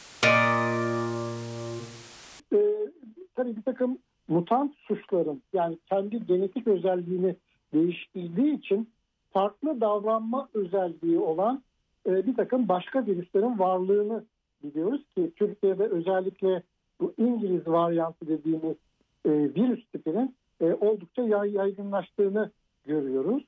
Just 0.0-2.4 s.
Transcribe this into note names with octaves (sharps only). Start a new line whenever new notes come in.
A#2 D5 D#5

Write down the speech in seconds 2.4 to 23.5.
e, tabii bir takım mutant suçların yani kendi genetik özelliğini değiştirdiği için farklı davranma özelliği olan e, bir takım başka virüslerin varlığını biliyoruz ki Türkiye'de özellikle bu İngiliz varyantı dediğimiz e, virüs tipinin e, oldukça yay, yaygınlaştığını görüyoruz